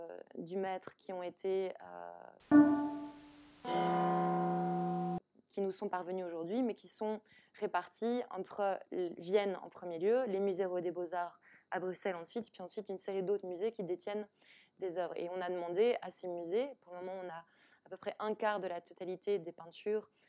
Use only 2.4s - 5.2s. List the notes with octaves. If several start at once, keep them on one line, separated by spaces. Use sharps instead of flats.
D4
F3 B3